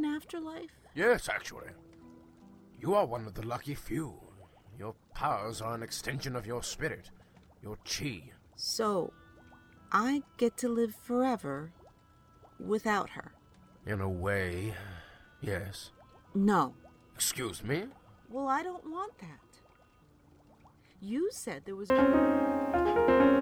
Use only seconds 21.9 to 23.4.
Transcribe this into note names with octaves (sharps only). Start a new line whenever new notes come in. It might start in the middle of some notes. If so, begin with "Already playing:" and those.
Already playing: C4
C#4
D#4
F4
G#4
A#4
C4
C#4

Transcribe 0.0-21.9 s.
afterlife? Yes, actually. You are one of the lucky few. Your powers are an extension of your spirit, your chi. So, I get to live forever without her? In a way, yes. No. Excuse me? Well, I don't want that. You said there was